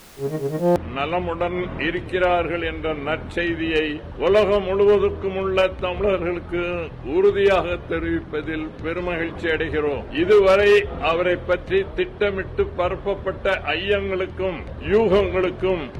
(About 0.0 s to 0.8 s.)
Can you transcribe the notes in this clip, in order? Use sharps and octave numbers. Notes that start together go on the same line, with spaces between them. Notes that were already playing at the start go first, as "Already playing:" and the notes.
C#3
D#3
C#3
D#3
F3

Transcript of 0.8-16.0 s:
நலமுடன் இருக்கிறார்கள் என்ற நற்செய்தியை உலகம் முழுவதற்கும் உள்ள தமிழர்களுக்கு உறுதியாக தெரிவிப்பதில் பெருமகிழ்ச்சி அடைகிறோம். இதுவரை அவரை பற்றி திட்டமிட்டு பரப்பப்பட்ட ஐயங்களுக்கும் யூகங்களுக்கும்